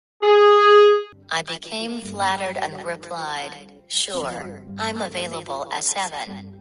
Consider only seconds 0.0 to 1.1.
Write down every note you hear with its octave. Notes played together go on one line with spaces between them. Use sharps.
G#4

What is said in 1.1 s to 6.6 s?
I became flattered and replied, Sure, I'm available at 7.